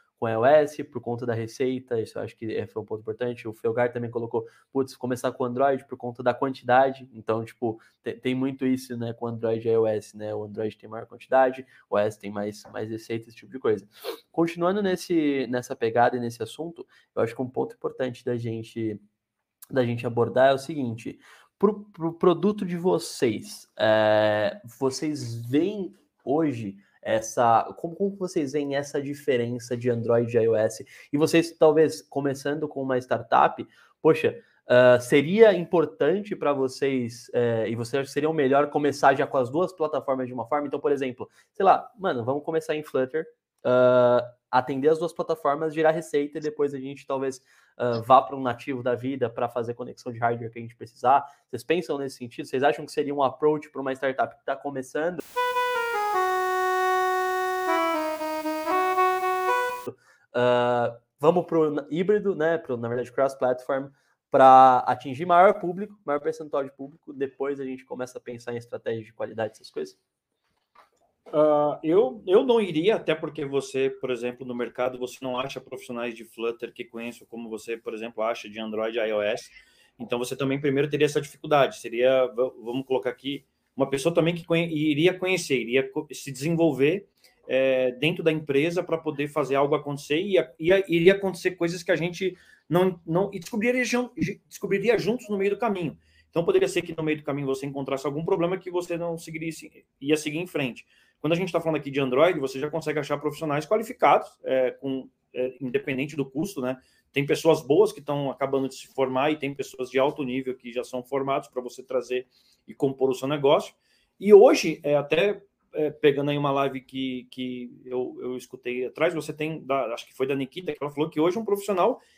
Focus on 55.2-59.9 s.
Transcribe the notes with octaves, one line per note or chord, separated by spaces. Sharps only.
B4
B4
A#4
G#4
F#4
E4
D#4
D#4
D#4
E4
F#4
F#4
F#4
B4